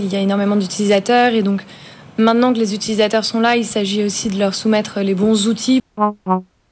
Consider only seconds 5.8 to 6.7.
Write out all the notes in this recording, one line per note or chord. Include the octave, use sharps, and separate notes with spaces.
G#3
F#3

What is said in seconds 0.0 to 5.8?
Il y a énormément d'utilisateurs et donc maintenant que les utilisateurs sont là, il s'agit aussi de leur soumettre les bons outils